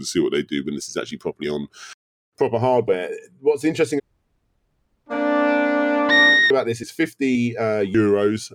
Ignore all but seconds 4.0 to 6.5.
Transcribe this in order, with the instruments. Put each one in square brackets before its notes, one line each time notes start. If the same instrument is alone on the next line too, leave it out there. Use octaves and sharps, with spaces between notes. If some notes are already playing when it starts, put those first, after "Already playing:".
[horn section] A#3 C4 D4
[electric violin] A#6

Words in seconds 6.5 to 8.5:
about this is fifty uh, euros,